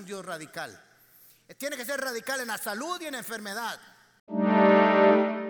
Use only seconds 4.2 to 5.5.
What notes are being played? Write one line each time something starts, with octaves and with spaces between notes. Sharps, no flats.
G3 A3 D4 D#4